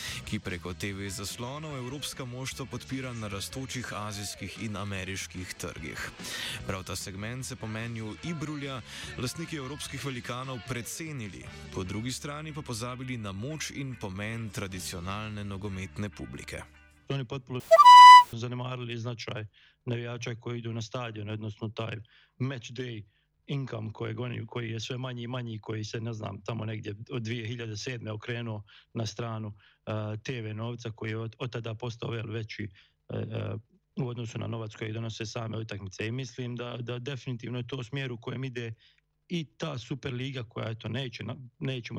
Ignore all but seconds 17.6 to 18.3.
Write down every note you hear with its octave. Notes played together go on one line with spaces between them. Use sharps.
E5
D6
B5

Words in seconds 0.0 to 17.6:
ki preko TV zaslonov evropska moštva podpira na rastočih azijskih in ameriških trgih. Prav ta segment se po mnenju Ibrulja lastniki evropskih velikanov precenili, po drugi strani pa pozabili na moč in pomen tradicionalne nogometne publike. Oni potpuno